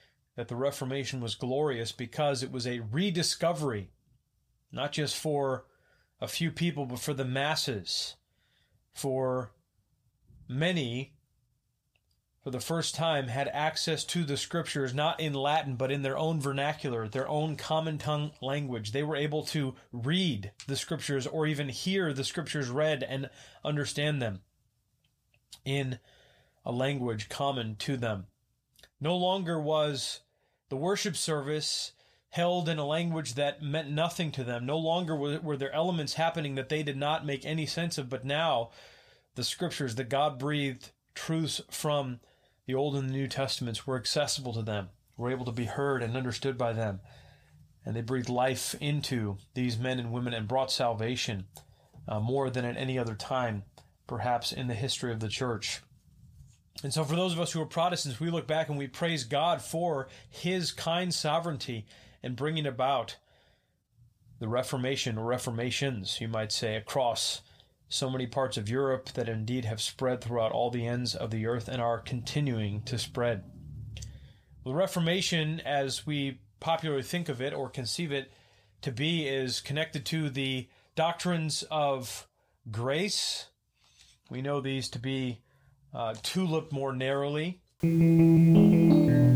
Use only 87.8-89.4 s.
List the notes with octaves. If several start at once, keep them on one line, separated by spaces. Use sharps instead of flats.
E3
E3
E3
E3
G#3
E3
D4
B2